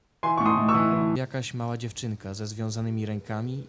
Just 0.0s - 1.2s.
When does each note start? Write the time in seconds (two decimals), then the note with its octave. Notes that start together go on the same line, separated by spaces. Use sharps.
0.23 E3 G#5 C6
0.38 A2 C#6
0.46 C6 D#6
0.57 A2
0.68 C#6 E6
0.74 E3
0.91 E3